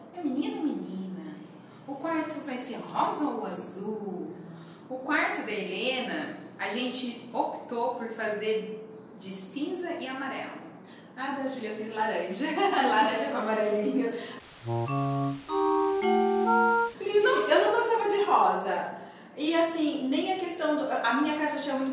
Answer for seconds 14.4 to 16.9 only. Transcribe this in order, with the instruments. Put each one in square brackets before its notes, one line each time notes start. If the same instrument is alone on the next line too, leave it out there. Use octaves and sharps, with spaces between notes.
[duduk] A#2
[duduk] C#3 [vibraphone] C#4 D6
[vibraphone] D#4 A#5 C#6 [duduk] G4
[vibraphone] A3 F4 F#5 [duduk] G4
[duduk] A#4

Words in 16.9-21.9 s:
Não, eu não gostava de rosa. E assim, nem a questão do. A minha casa tinha muito